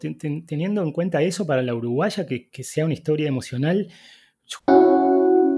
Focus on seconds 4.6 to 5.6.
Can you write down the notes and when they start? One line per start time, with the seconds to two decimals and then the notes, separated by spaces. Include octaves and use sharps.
4.68 C#4 E4 F#4 F#5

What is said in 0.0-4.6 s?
teniendo en cuenta eso para la uruguaya, que, sea una historia emocional, yo